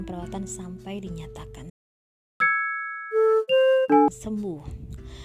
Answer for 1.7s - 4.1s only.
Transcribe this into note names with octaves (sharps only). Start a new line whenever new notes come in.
E6 G#6 C#7
A4
C5 F7
D4 A4 G#5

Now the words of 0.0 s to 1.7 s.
perawatan sampai dinyatakan